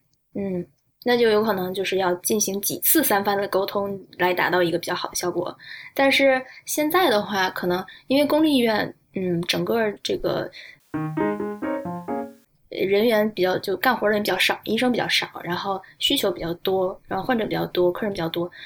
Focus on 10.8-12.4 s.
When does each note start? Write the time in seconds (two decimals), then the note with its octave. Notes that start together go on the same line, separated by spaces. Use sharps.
10.94 D#3
11.17 G#3 D#4
11.40 G#3
11.62 C4 D#4 A#4 C#5
11.85 F3
12.08 A#3 C#4 G#4 C#5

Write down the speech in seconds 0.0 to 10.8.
嗯，那就有可能就是要进行几次三番的沟通来达到一个比较好的效果。但是现在的话，可能因为公立医院，嗯，整个这个。